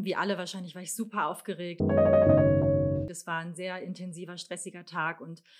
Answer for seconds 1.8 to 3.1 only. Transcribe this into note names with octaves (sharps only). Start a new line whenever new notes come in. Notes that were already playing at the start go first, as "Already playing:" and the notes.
Already playing: F#2 D#3 G#3 B3
C#5
D#5
C#5
D#5
C#5
G#1 F#2 C#3 B3 D#5
C#5
C#5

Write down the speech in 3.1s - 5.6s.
Es war ein sehr intensiver, stressiger Tag und